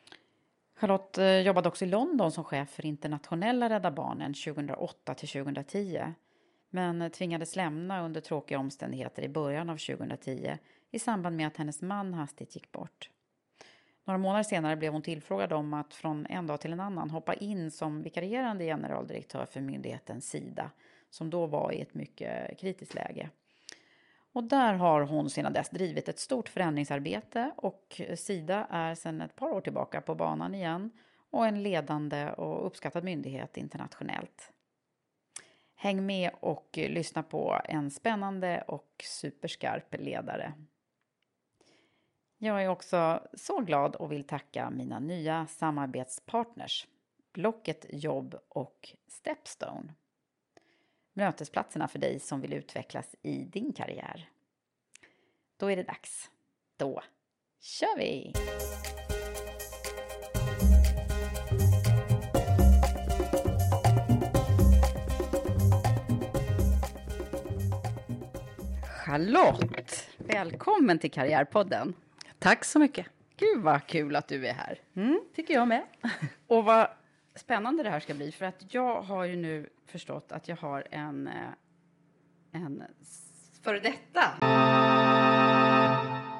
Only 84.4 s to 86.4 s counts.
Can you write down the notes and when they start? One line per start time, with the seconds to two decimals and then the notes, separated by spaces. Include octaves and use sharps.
84.42 C3 A3 A5 A#5 D#6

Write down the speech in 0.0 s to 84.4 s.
Charlotte eh, jobbade också i London som chef för internationella Rädda Barnen 2008 till 2010 men tvingades lämna under tråkiga omständigheter i början av 2010 i samband med att hennes man hastigt gick bort. Några månader senare blev hon tillfrågad om att från en dag till en annan hoppa in som vikarierande generaldirektör för myndigheten Sida, som då var i ett mycket kritiskt läge. Och där har hon sedan dess drivit ett stort förändringsarbete och Sida är sedan ett par år tillbaka på banan igen och en ledande och uppskattad myndighet internationellt. Häng med och lyssna på en spännande och superskarp ledare. Jag är också så glad och vill tacka mina nya samarbetspartners Blocket Jobb och Stepstone. Mötesplatserna för dig som vill utvecklas i din karriär. Då är det dags. Då kör vi! Charlotte, välkommen till Karriärpodden. Tack så mycket. Gud vad kul att du är här. Mm, tycker jag med. Och vad spännande det här ska bli, för att jag har ju nu förstått att jag har en, eh, en före detta